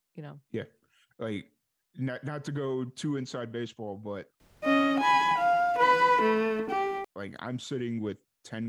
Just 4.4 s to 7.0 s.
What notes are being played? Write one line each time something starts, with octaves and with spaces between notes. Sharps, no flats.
C#4 D#5
G#5 B5
F5
B4 B5
A3
G4